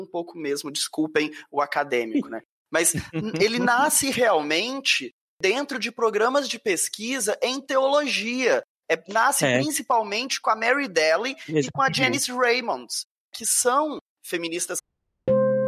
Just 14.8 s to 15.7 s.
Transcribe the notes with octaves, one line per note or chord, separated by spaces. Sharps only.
C3 G#3 B3 C5